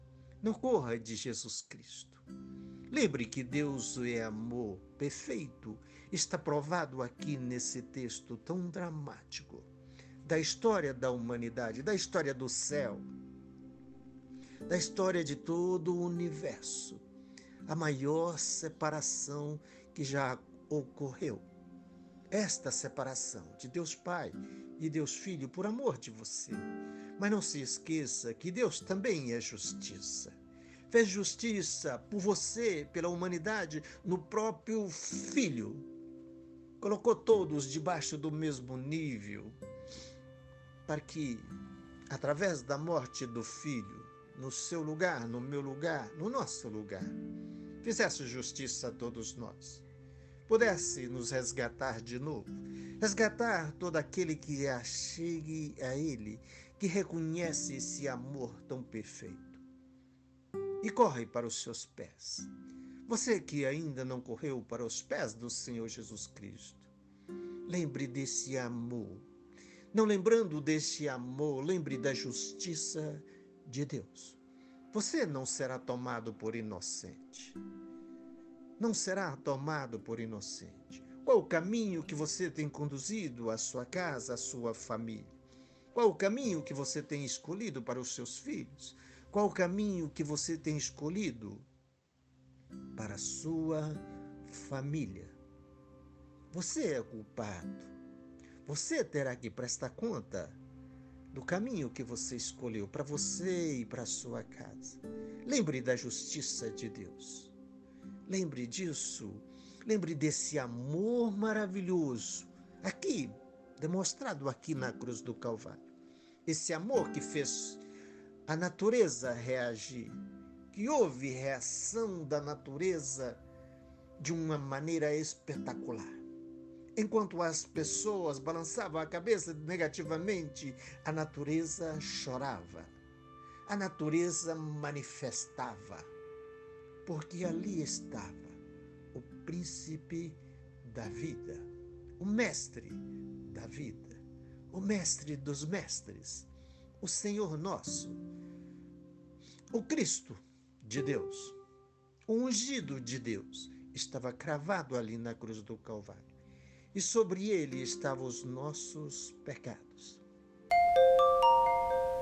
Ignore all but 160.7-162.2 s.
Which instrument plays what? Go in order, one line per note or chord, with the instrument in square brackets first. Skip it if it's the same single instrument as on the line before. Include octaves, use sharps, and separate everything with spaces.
[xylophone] F5
C5
D6
A#5
F5
C5